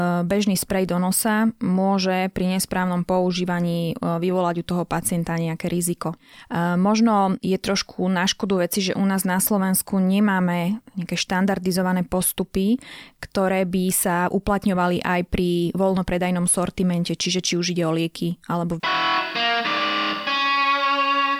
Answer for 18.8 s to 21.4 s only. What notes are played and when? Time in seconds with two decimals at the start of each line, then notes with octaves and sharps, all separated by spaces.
18.84 E4 F#4
19.35 A#3
19.65 G#2 D5
20.27 C#4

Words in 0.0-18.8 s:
bežný sprej do nosa môže pri nesprávnom používaní e, vyvolať u toho pacienta nejaké riziko. E, možno je trošku na škodu veci, že u nás na Slovensku nemáme nejaké štandardizované postupy, ktoré by sa uplatňovali aj pri voľnopredajnom sortimente, čiže či už ide o lieky alebo